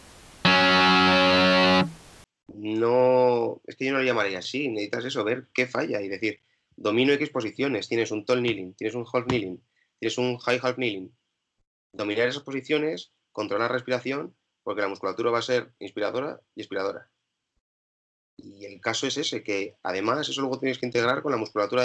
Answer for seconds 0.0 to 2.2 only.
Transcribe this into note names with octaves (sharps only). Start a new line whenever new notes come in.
F#3 C#4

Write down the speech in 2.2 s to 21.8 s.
no. Es que yo no lo llamaría así. Necesitas eso, ver qué falla y decir, domino X posiciones. Tienes un tall kneeling, tienes un half kneeling, tienes un high half kneeling. Dominar esas posiciones, controlar la respiración, porque la musculatura va a ser inspiradora y expiradora. Y el caso es ese, que además eso luego tienes que integrar con la musculatura